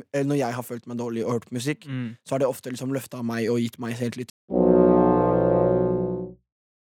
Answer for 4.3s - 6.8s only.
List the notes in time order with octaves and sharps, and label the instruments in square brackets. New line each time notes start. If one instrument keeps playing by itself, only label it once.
[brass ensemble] B1 F3 F#3